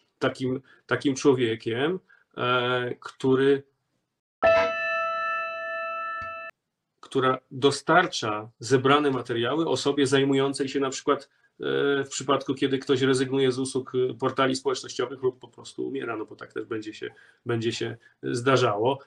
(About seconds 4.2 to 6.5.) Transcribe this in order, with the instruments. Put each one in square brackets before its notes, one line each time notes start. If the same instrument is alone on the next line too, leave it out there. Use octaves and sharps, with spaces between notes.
[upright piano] E5 [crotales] E6 A6 E7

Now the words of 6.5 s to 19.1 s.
która dostarcza zebrane materiały osobie zajmującej się na przykład e, w przypadku, kiedy ktoś rezygnuje z usług e, portali społecznościowych lub po prostu umiera, no bo tak też będzie się, będzie się zdarzało.